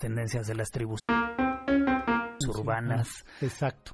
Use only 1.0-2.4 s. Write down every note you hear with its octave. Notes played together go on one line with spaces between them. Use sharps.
A#3
C4
C#4
C4
A#3